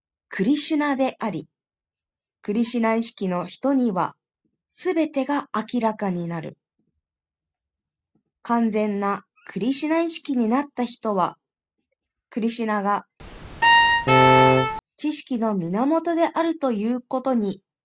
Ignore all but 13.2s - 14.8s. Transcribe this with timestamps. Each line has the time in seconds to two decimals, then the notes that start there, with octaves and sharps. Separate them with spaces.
13.62 A#5
14.08 C3 A4